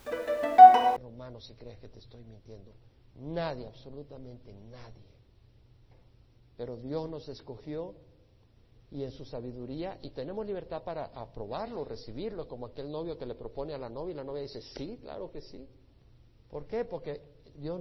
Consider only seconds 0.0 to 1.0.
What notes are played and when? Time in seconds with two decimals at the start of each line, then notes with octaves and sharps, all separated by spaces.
0.06 D5
0.11 E4 B4
0.27 E4 D5
0.43 D4 E5
0.58 F#4 F#5
0.74 B4 B5